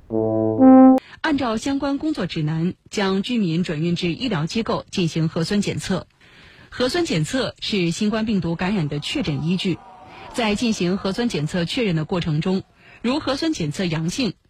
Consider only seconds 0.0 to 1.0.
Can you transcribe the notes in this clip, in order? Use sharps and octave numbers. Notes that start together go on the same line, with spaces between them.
A2
C4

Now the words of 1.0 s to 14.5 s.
按照相关工作指南，将居民转运至医疗机构进行核酸检测。核酸检测是新冠病毒感染的确诊依据。在进行核酸检测确认的过程中，如核酸检测阳性，